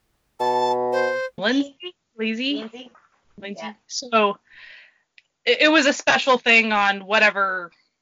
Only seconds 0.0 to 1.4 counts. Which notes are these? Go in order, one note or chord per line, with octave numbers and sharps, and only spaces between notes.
B2 A5
C5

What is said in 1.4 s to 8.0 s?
Lindsay? Lindsay? Lindsay? Lindsay? Lindsay. Yeah. So it, it was a special thing on whatever.